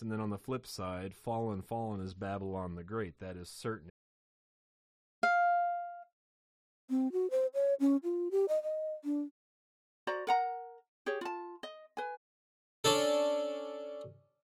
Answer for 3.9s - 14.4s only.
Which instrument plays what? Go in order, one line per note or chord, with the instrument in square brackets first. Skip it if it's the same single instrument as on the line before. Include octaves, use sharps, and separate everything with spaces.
[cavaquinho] F5
[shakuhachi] C4
F#4
C5
C#5
C#4
F4
G4
D#5
D#5
D4
[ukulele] F#4 C5 D5 A#5
A#4 F#5 A#5
G4 G#4 C#5
F4 A5
D#5
B4 G#5
[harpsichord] C#4 D4 A4